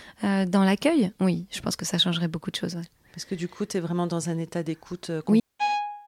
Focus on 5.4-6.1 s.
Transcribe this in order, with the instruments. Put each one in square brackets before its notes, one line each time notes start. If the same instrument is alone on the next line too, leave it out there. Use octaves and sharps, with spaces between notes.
[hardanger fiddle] G#5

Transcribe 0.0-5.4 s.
euh, dans l'accueil, oui, je pense que ça changerait beaucoup de choses. ouais. Parce que du coup, tu es vraiment dans un état d'écoute euh, Oui.